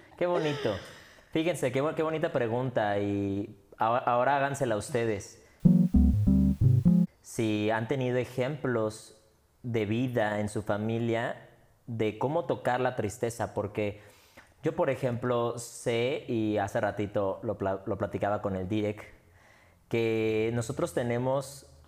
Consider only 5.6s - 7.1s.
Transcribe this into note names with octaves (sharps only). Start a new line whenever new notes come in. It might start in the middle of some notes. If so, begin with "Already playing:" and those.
E3 F#3 A#3
C#2 F#3 G#3 B3
G#2
D2 G3 C4
G#2 C3
F3 G3 G#3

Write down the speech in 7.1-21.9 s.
Si han tenido ejemplos de vida en su familia de cómo tocar la tristeza, porque yo, por ejemplo, sé, y hace ratito lo, lo platicaba con el Direct, que nosotros tenemos